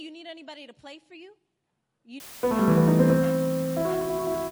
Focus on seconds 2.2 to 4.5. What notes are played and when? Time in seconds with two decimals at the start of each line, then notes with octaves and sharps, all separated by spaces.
2.43 B3
2.51 A3
2.59 G3
2.68 E3
2.77 B3
2.88 D#4
2.99 C4
3.10 C4
3.77 E4
3.85 F#4
3.93 E4
4.01 F#4
4.09 E4
4.19 F#4
4.27 E4
4.35 F#4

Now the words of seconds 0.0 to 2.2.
you need anybody to play for you? You